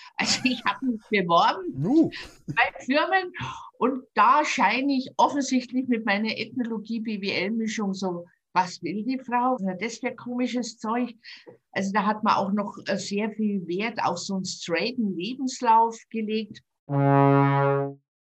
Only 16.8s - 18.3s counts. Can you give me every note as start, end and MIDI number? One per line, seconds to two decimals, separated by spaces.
16.91 17.87 49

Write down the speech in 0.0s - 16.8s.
Also ich habe mich beworben uh. bei Firmen und da scheine ich offensichtlich mit meiner Ethnologie-BWL-Mischung so, was will die Frau? Das wäre komisches Zeug. Also da hat man auch noch sehr viel Wert auf so einen straighten Lebenslauf gelegt.